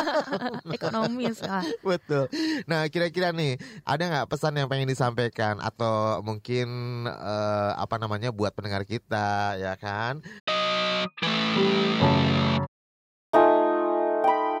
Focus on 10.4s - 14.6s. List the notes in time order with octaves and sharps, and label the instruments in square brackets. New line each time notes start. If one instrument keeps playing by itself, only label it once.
[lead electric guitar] F#3 D#5
E3 A3
[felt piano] G3
F#2 C#3 A5
[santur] A3 D#4 F4 G#5
G5 B5